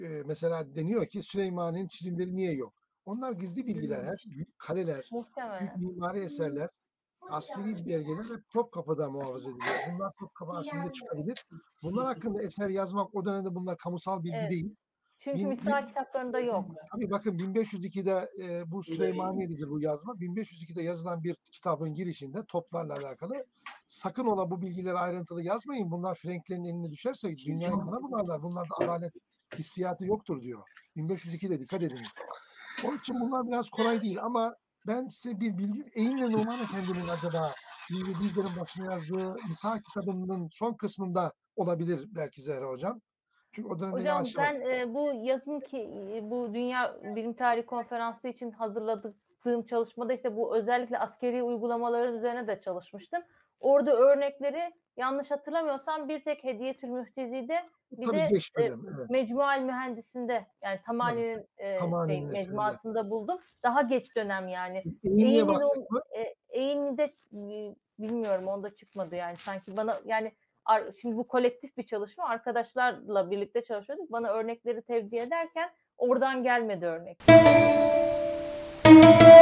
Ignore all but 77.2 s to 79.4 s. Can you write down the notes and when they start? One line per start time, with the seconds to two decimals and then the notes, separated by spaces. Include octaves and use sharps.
77.28 E4
77.46 D4
78.85 D#4
79.02 E4
79.20 E4